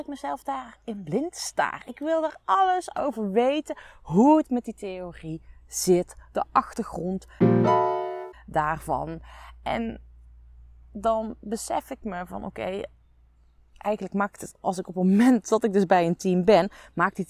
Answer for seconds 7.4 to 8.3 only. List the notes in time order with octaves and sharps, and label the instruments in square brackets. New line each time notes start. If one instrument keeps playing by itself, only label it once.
[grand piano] A#2 F3 G3
F#4 A4 D#5 F5 B5